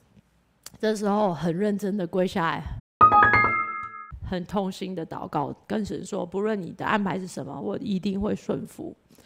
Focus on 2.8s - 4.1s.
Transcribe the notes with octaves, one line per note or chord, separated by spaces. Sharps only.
D#6
G#5
G#6
C7
E6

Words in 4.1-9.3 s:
很痛心的祷告，跟神说：不论你的安排是什么，我一定会顺服；